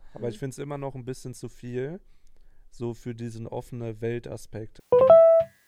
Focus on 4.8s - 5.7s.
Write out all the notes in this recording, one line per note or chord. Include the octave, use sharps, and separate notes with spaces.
B4
C5
E5